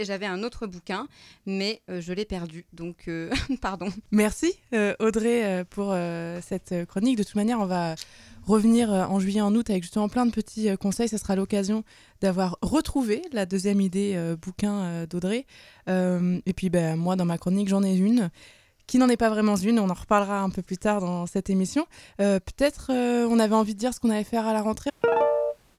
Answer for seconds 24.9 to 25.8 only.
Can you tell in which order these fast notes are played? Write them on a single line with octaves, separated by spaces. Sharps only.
A#4 E5 G#5 A5 D5